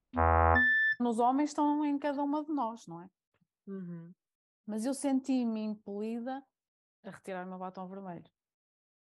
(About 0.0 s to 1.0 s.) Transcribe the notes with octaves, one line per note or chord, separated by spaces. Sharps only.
E2
A6